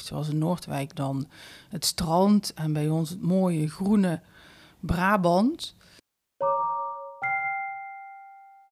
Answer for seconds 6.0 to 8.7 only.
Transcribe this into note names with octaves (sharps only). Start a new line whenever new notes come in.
C#5 A#5 D6
G5 F6 C7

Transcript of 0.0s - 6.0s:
Zoals in Noordwijk dan het strand en bij ons het mooie groene Brabant.